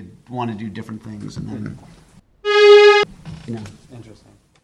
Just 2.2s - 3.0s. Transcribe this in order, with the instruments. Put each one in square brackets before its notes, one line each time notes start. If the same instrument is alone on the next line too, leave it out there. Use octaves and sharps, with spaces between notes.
[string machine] G#4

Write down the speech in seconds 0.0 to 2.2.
had want to do different things, and then